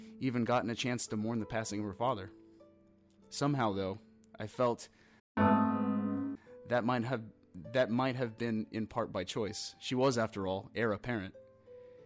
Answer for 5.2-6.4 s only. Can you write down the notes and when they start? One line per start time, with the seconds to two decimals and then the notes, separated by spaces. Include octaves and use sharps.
5.37 G#2 A3 B3 C4 D#6
6.02 C#4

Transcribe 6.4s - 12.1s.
that might have that might have been in part by choice. She was, after all, heir apparent.